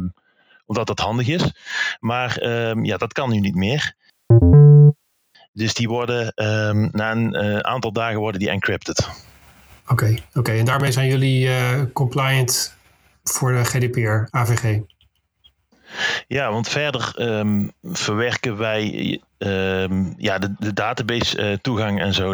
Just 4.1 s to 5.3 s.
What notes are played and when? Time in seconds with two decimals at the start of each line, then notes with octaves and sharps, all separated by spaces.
4.30 A#2
4.42 F2
4.53 D3